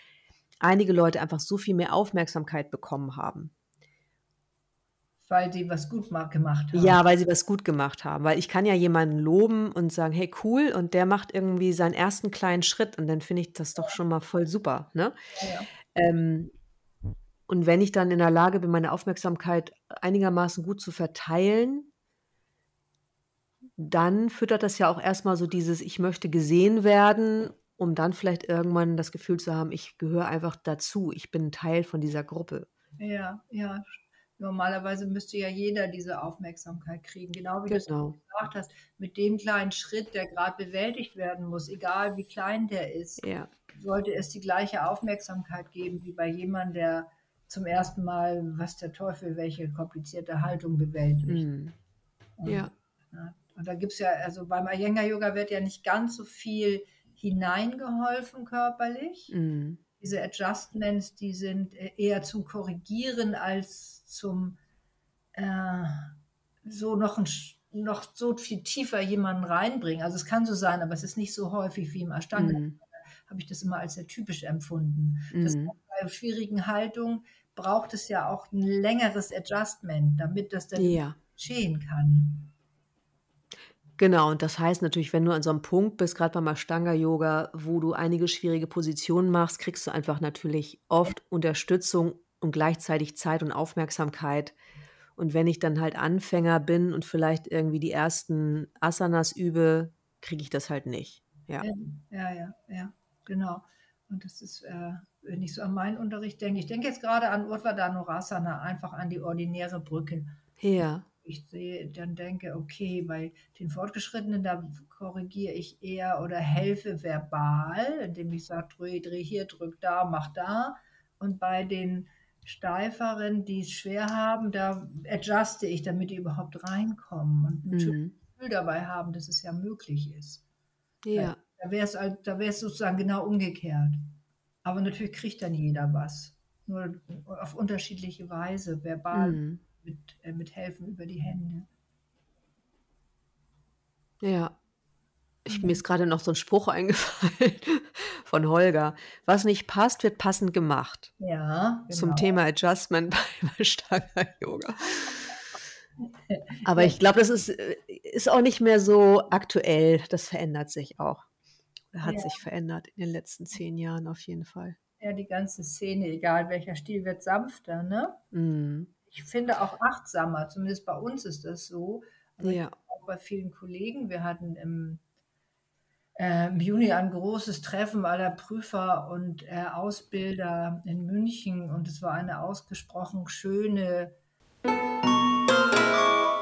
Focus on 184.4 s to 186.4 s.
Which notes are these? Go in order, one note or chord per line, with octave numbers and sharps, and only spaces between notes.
B3 A4
B2 A#5 C#6
A#3 C5 F6
G#3 C4 E4
C#6 D6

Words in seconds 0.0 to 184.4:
einige Leute einfach so viel mehr Aufmerksamkeit bekommen haben. Weil sie was gut ma gemacht haben. Ja, weil sie was gut gemacht haben. Weil ich kann ja jemanden loben und sagen: „Hey, cool“, und der macht irgendwie seinen ersten kleinen Schritt und dann finde ich das doch schon mal voll super, ne? Ja. Ähm, und wenn ich dann in der Lage bin, meine Aufmerksamkeit einigermaßen gut zu verteilen, dann füttert das ja auch erstmal so dieses, ich möchte gesehen werden, um dann vielleicht irgendwann das Gefühl zu haben, ich gehöre einfach dazu, ich bin Teil von dieser Gruppe. Ja, ja. Normalerweise müsste ja jeder diese Aufmerksamkeit kriegen, genau wie du Genau. gesagt hast, mit dem kleinen Schritt, der gerade bewältigt werden muss, egal wie klein der ist, Ja. sollte es die gleiche Aufmerksamkeit geben wie bei jemandem, der zum ersten Mal, was der Teufel, welche komplizierte Haltung bewältigt. Mm. Und, Ja. ja, und da gibt es ja, also beim Iyengar-Yoga wird ja nicht ganz so viel hineingeholfen körperlich. Mm. Diese Adjustments, die sind äh, eher zum Korrigieren als zum äh, so noch, ein, noch so viel tiefer jemanden reinbringen. Also es kann so sein, aber es ist nicht so häufig wie im Ashtanga. Mm. Habe ich das immer als sehr typisch empfunden. Das Mm. bei schwierigen Haltungen braucht es ja auch ein längeres Adjustment, damit das dann Ja. geschehen kann. Genau, und das heißt natürlich, wenn du an so einem Punkt bist, gerade beim Ashtanga-Yoga, wo du einige schwierige Positionen machst, kriegst du einfach natürlich oft Unterstützung und gleichzeitig Zeit und Aufmerksamkeit. Und wenn ich dann halt Anfänger bin und vielleicht irgendwie die ersten Asanas übe, kriege ich das halt nicht. Ja, ja, ja, ja, genau. Und das ist, äh, wenn ich so an meinen Unterricht denke, ich denke jetzt gerade an Urdhva einfach an die ordinäre Brücke. Ja. Ich sehe, dann denke, okay, bei den Fortgeschrittenen, da korrigiere ich eher oder helfe verbal, indem ich sage, dreh, dreh hier, drück da, mach da. Und bei den Steiferen, die es schwer haben, da adjuste ich, damit die überhaupt reinkommen und ein schönes Mhm. Gefühl dabei haben, dass es ja möglich ist. Ja. Da wäre es da wäre es sozusagen genau umgekehrt. Aber natürlich kriegt dann jeder was. Nur auf unterschiedliche Weise, verbal Mhm. mit, äh, mit helfen über die Hände. Ja. Ich, mir ist gerade noch so ein Spruch eingefallen von Holger. Was nicht passt, wird passend gemacht. Ja, Zum genau. Thema Adjustment beim Ashtanga-Yoga. Aber ich glaube, das ist, äh, ist auch nicht mehr so aktuell. Das verändert sich auch. Hat Ja. sich verändert in den letzten zehn Jahren auf jeden Fall. Ja, die ganze Szene, egal welcher Stil, wird sanfter. Ne? Mm. Ich finde auch achtsamer, zumindest bei uns ist das so. Aber Ja. auch bei vielen Kollegen. Wir hatten im, äh, im Juni ein großes Treffen aller Prüfer und äh, Ausbilder in München und es war eine ausgesprochen schöne